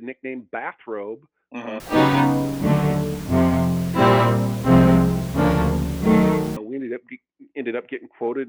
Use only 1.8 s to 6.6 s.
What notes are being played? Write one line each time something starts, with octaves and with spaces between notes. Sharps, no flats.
C#3 F#3 B3 D#4 G4
D#2 D3 F#3 A3
F2 C3 F3
A#2 G3 C4 E4
C2 C3 F3 G#3 C4
D2 C#3 F3 A#3 D4
D#3 F#3 A3